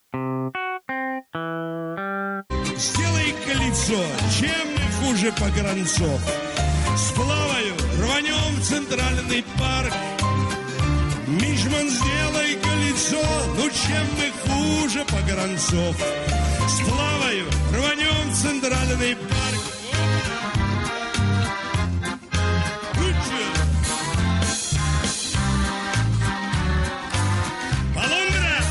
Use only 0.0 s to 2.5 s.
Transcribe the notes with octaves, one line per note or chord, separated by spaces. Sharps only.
C3
F#4
C4
E3
G3